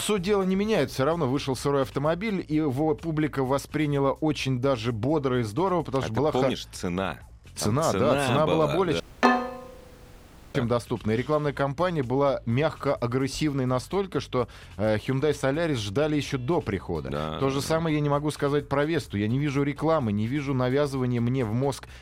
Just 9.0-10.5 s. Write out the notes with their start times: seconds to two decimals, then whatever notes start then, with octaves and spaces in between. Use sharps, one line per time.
9.23 B3 C5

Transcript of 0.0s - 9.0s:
суть дела не меняет. Все равно вышел сырой автомобиль, и его публика восприняла очень даже бодро и здорово, потому А что ты была помнишь, цена. Там Цена, да, цена была, более да.